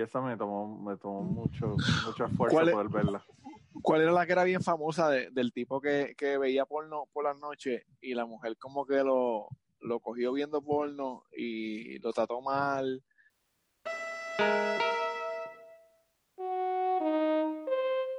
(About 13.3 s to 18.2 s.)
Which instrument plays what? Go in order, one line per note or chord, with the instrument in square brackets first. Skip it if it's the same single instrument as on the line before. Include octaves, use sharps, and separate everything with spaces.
[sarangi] E5
[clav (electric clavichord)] G#3 A#4
A#4
[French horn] F#4
D#4
C5